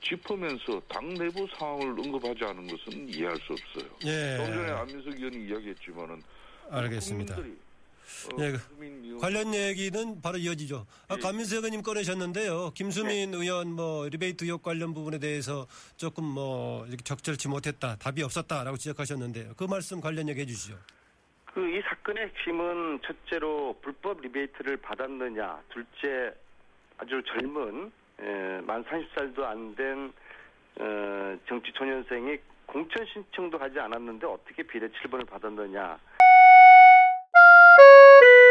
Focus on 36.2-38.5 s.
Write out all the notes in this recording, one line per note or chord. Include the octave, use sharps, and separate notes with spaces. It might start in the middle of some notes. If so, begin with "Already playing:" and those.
Already playing: F#5
F5
C#5
B4